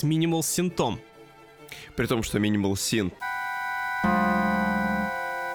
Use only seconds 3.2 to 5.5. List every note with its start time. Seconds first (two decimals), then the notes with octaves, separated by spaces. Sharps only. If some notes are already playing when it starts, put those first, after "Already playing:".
3.21 F#5 G5 B5
4.04 D2 F3 F#3 G#3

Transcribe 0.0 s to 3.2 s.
Минимал Синтом. При том, что Minimal Synth